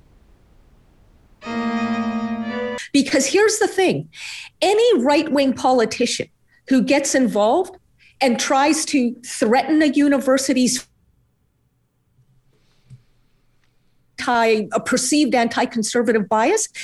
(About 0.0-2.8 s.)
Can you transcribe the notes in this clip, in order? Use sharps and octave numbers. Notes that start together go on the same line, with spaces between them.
A2 A#3 D#5
B3 D5